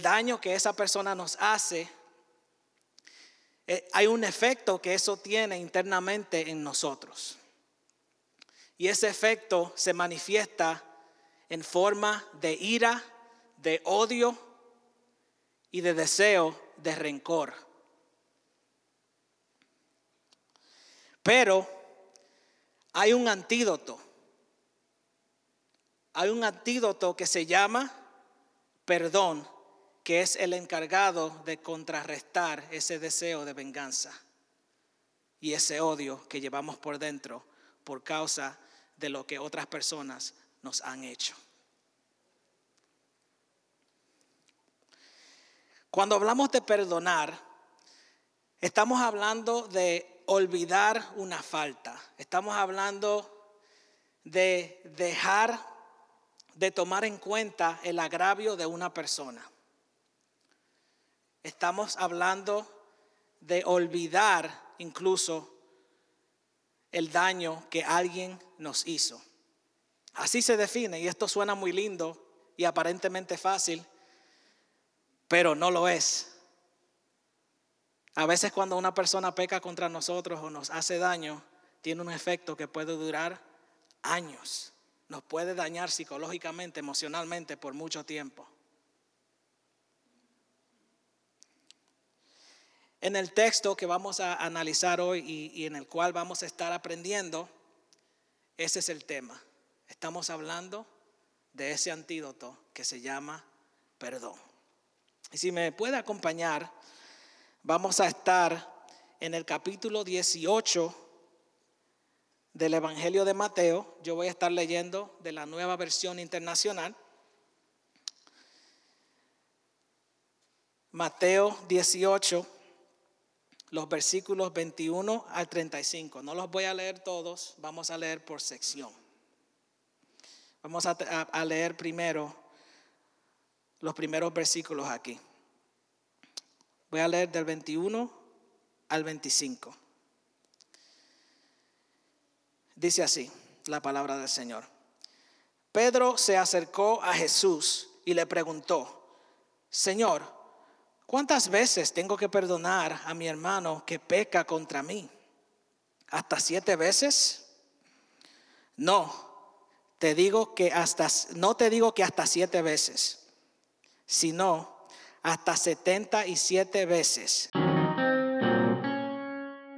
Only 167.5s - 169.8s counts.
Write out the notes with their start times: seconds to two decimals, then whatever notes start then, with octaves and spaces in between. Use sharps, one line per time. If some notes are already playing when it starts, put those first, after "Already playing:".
167.55 F2 D#3 F#3 C#4
167.68 C#4
167.76 D#4
167.98 C4
168.41 C2 A#2 F#3 C4
168.84 C#4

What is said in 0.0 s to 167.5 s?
daño que esa persona nos hace, eh, hay un efecto que eso tiene internamente en nosotros. Y ese efecto se manifiesta en forma de ira, de odio y de deseo de rencor. Pero hay un antídoto. Hay un antídoto que se llama perdón, que es el encargado de contrarrestar ese deseo de venganza y ese odio que llevamos por dentro por causa de lo que otras personas nos han hecho. Cuando hablamos de perdonar, estamos hablando de olvidar una falta, estamos hablando de dejar de tomar en cuenta el agravio de una persona. Estamos hablando de olvidar incluso el daño que alguien nos hizo. Así se define y esto suena muy lindo y aparentemente fácil, pero no lo es. A veces cuando una persona peca contra nosotros o nos hace daño, tiene un efecto que puede durar años nos puede dañar psicológicamente, emocionalmente por mucho tiempo. En el texto que vamos a analizar hoy y, en el cual vamos a estar aprendiendo, ese es el tema. Estamos hablando de ese antídoto que se llama perdón. Y si me puede acompañar, vamos a estar en el capítulo 18 del Evangelio de Mateo. Yo voy a estar leyendo de la nueva versión internacional. Mateo 18, los versículos 21 al 35. No los voy a leer todos, vamos a leer por sección. Vamos a, leer primero los primeros versículos aquí. Voy a leer del 21 al 25. Dice así la palabra del Señor. Pedro se acercó a Jesús y le preguntó, Señor, ¿cuántas veces tengo que perdonar a mi hermano que peca contra mí? ¿Hasta siete veces? No, te digo que hasta, no te digo que hasta siete veces, sino hasta setenta y siete veces,